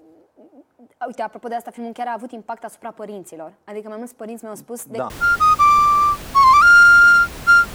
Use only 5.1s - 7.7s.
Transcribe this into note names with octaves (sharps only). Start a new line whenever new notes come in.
F6
D#6
D6
C#6
C6
D6
F6
F6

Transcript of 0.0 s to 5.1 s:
Uite, apropo de asta, filmul chiar a avut impact asupra părinților. Adică mai mulți părinți mi-au spus, de, Da.